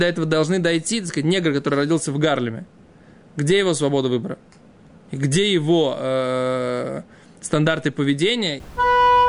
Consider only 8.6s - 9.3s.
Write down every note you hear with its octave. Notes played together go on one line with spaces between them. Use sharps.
B4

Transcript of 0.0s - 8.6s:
до этого должны дойти, так сказать, негр, который родился в Гарлеме. Где его свобода выбора? И где его э, стандарты поведения?